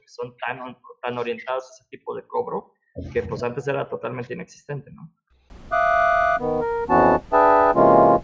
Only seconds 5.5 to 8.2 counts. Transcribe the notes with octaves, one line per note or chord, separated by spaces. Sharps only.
E5 F5 D6 D#6 F#6
D#3 B3
A#4
F2 E3 B3 C#4 F#4 A5
D4 G#4 B4 E5 G5 A5
C3 E3 G#3 A#3 C#4 F4